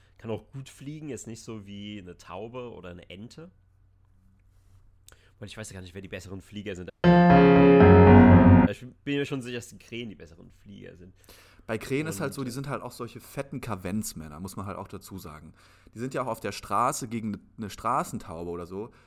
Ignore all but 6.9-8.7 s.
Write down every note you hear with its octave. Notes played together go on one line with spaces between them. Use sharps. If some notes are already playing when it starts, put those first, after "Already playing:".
F3
C#3
C#3
F#2
G1
F2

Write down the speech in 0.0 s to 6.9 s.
Kann auch gut fliegen, ist nicht so wie eine Taube oder eine Ente. Und ich weiß ja gar nicht, wer die besseren Flieger sind.